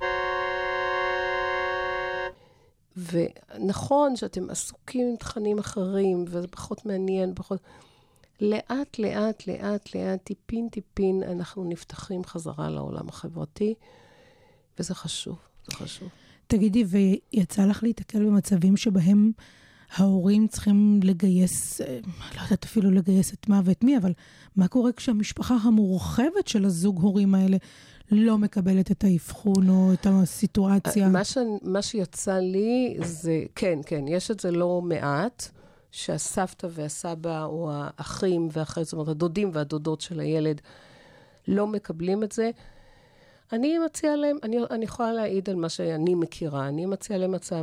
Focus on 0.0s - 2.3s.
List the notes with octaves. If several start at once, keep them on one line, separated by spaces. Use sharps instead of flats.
F#4 C5 C#5 A#5 C6